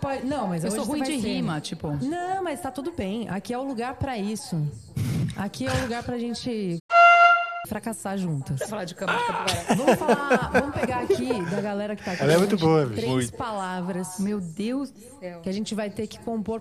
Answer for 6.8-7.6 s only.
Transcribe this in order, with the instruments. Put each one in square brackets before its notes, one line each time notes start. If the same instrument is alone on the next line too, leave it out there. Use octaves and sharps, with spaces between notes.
[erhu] F5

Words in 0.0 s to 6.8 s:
pode. Não, mas Eu sou ruim de ser. rima, tipo. Não, mas tá tudo bem. Aqui é o lugar pra isso. Aqui é o lugar pra gente